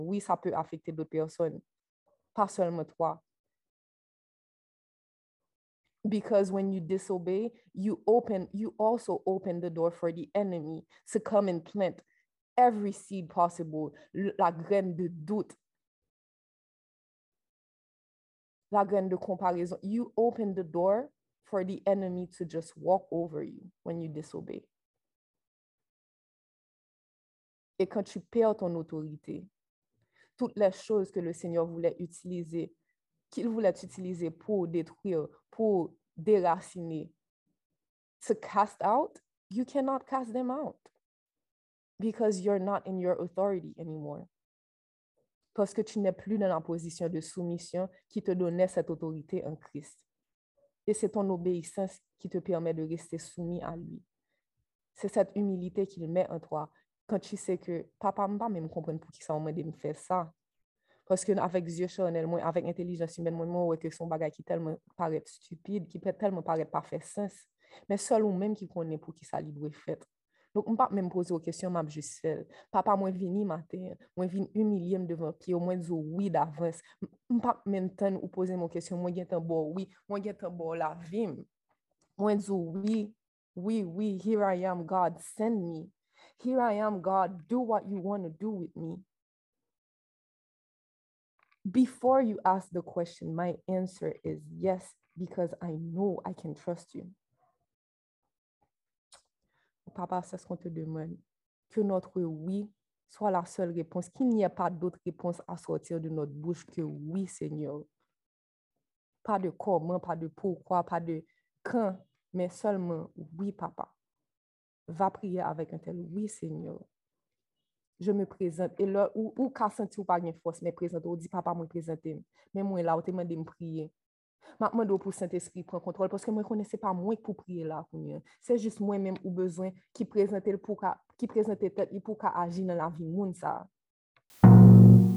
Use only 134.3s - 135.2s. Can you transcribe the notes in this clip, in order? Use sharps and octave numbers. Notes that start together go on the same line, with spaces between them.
A#2 F#3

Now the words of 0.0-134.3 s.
Oui, ça peut affecter d'autres personnes. Pas seulement toi. Because when you disobey you open you also open the door for the enemy to come and plant every seed possible la graine de doute. La graine de comparaison. You open the door for the enemy to just walk over you when you disobey. Et quand tu perds ton autorité toutes les choses que le Seigneur voulait utiliser qu'il voulait utiliser pour détruire, pour déraciner, to cast out, you cannot cast them out because you're not in your authority anymore. Parce que tu n'es plus dans la position de soumission qui te donnait cette autorité en Christ. Et c'est ton obéissance qui te permet de rester soumis à lui. C'est cette humilité qu'il met en toi quand tu sais que papa va même comprendre pour qui ça m'a me faire ça. Paske avèk zye chanel mwen, avèk intelijans imen mwen, mwen wè ke son bagay ki telman paret stupide, ki telman paret pa fè sens. Men sol ou mèm ki konen pou ki sa libre fèt. Donk m pa mèm pose ou kesyon m ap jis fèl. Papa mwen vini mater, mwen vini humilye m devan pi, ou mwen zo oui davans. M pa mèm ten ou pose m ou kesyon, mwen gen ten bo oui, mwen gen ten bo la vim. Mwen zo oui, oui, oui, here I am God, send me. Here I am God, do what you want to do with me. Before you ask the question, my answer is yes, because I know I can trust you. Papa, c'est ce qu'on te demande. Que notre oui soit la seule réponse, qu'il n'y ait pas d'autre réponse à sortir de notre bouche que oui, Seigneur. Pas de comment, pas de pourquoi, pas de quand, mais seulement oui, Papa. Va prier avec un tel oui, Seigneur je me présente. Et là, ou, ou ka senti ou pas une force, mais présente, ou dit papa, moi présenter. Mais moi là, ou te demandé me prier. Maintenant, pour Saint-Esprit prendre contrôle, parce que moi, je ne connaissais pas moi pour prier là. C'est juste moi-même ou qui présente pour qui présente tête pour agir dans la vie monde ça.